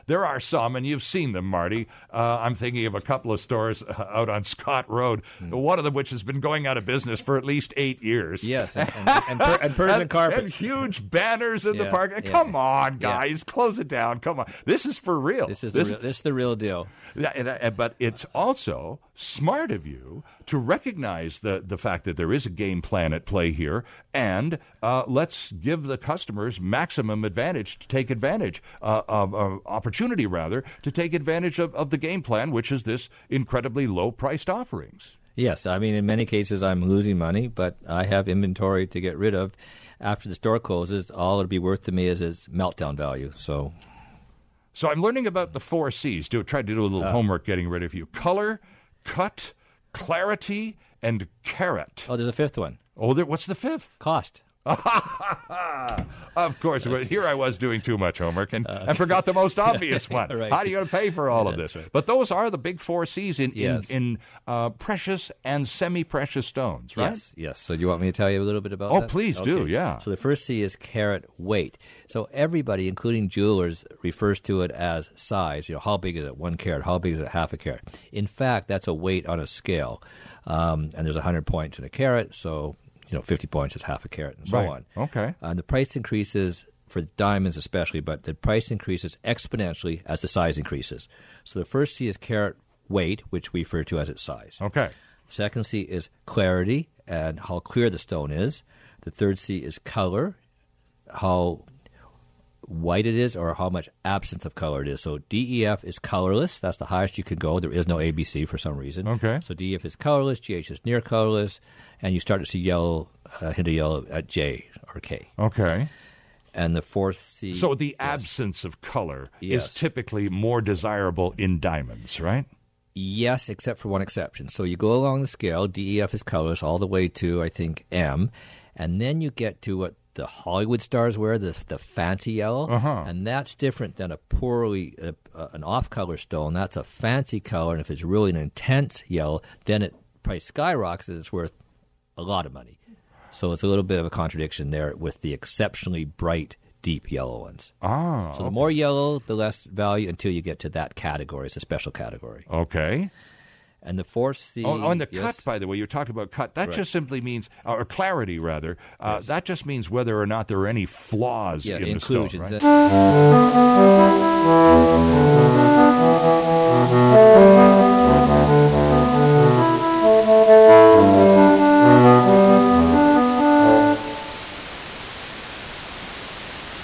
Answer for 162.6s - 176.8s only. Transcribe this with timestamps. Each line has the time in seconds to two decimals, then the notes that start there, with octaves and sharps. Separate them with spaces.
162.63 D4
162.86 G2
163.08 D3
163.30 B3
163.53 B3
163.75 G3
163.98 E4
164.20 E4
164.42 E3
164.65 E2
164.87 E2
165.09 D3
165.32 B2
165.54 D4
165.76 B3
165.99 E3
166.21 E3
166.44 E3
166.66 B2
166.88 B2
167.10 A3
167.33 G3
167.55 B3
167.78 B3
168.00 D2
168.23 D2
168.45 D3
168.67 D2
168.89 B3
169.12 D3
169.35 B2
169.57 E4
169.79 E4
170.02 A3
170.24 A3
170.46 A3
170.68 E4
170.91 G2
171.13 G3
171.36 D4
171.58 D4
171.81 B2
172.03 B3
172.25 G3
172.48 B3
172.70 E2
172.92 D4
173.14 B3
173.37 D4
173.59 A2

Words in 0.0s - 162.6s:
There are some, and you've seen them, Marty. Uh, I'm thinking of a couple of stores uh, out on Scott Road, one of them which has been going out of business for at least eight years. Yes, and, and, and, per, and Persian And- carpets. and huge banners in the park. yeah. Come on, Yeah. guys, close it down. Come on, this is for real. This is the real, this is the real deal. Yeah, uh, but it's also smart of you to recognize the, the fact that there is a game plan at play here, and uh, let's give the customers maximum advantage to take advantage uh, of uh, opportunity, rather, to take advantage of, of the game plan, which is this incredibly low priced offerings. Yes, I mean in many cases I'm losing money, but I have inventory to get rid of. After the store closes, all it'll be worth to me is its meltdown value. So So I'm learning about the four C's. Do try to do a little uh. homework getting rid of you: color, cut, clarity, and carat. oh, there's a fifth one: Oh, there, what's the fifth? cost. Of course, but here I was doing too much homework and I forgot the most obvious one. Right. How are you going to pay for all of this? right. But those are the big four C's in Yes. in, in uh, precious and semi-precious stones, right? Yes, yes. So do you want me to tell you a little bit about Oh, that? please do, yeah. So the first C is carat weight. So everybody, including jewelers, refers to it as size. You know, how big is it? One carat. How big is it? Half a carat. In fact, that's a weight on a scale. Um, and there's 100 points in a carat, so you know, 50 points is half a carat, and so Right. on. Okay. Uh, and the price increases for diamonds especially, but the price increases exponentially as the size increases. So the first C is carat weight, which we refer to as its size. Okay. Second C is clarity and how clear the stone is. The third C is color, how white it is or how much absence of color it is. So DEF is colorless. That's the highest you can go. There is no ABC for some reason. Okay. So DEF is colorless, GH is near colorless, and you start to see yellow, uh, hint of yellow at J or K. Okay. And the fourth C. So the yes. absence of color Yes. is typically more desirable in diamonds, right? Yes, except for one exception. So you go along the scale, DEF is colorless all the way to, I think, M, and then you get to what the Hollywood stars wear, the, the fancy yellow, Uh-huh. and that's different than a poorly, uh, uh, an off-color stone. That's a fancy color, and if it's really an intense yellow, then it price skyrockets and it's worth a lot of money. So it's a little bit of a contradiction there with the exceptionally bright, deep yellow ones. Ah. So the more yellow, the less value until you get to that category. It's a special category. Okay. And the 4C. Oh, oh, and the yes. cut, by the way, you talked about cut. That Right. just simply means, or clarity rather. Uh, Yes. That just means whether or not there are any flaws yeah, in the inclusions, stone.